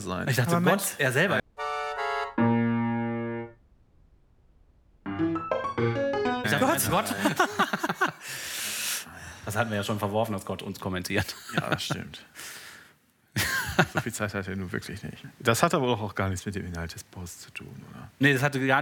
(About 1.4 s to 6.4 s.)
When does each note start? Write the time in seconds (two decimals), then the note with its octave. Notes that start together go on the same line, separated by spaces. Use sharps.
1.58 A4 D5 F#5 A#5 D6
1.97 G#4 A4 C#5 F5 A#5 B5
2.38 A#2
5.06 G2
5.19 E3
5.35 E6
5.51 C5
5.64 C#6
5.78 A#2
5.95 C#4
6.13 G#4
6.25 B3